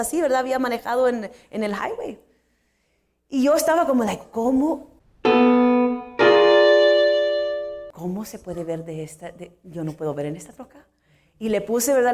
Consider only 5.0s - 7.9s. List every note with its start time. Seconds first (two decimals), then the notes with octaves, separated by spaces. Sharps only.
5.25 B3 A4
6.19 F4 G#4 A#4 D5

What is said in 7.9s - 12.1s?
cómo se puede ver de esta? yo no puedo ver en esta troca. Y le puse, ¿verdad?